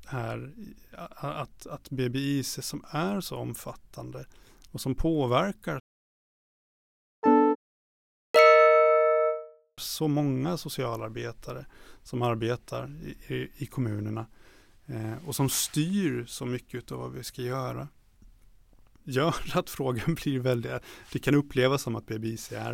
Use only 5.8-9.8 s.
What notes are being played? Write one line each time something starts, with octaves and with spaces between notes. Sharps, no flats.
B3 D4 A4 A5
A#4 D#5 E6 C#7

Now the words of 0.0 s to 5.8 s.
här att, att BBIC som är så omfattande och som påverkar